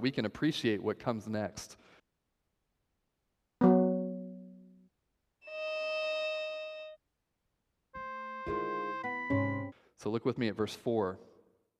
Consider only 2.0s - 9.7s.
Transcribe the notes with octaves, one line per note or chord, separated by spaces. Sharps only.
F#3 B3
D#5 E7
A3 C5
D3 D#3 G#3 E4 F4
B3 B5
G#2 C3 C#4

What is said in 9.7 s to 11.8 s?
So look with me at verse 4.